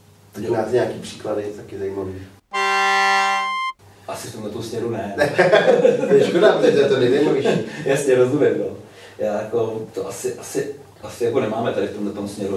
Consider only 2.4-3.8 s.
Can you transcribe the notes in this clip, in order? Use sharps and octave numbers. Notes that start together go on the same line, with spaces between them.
G3 G4 C6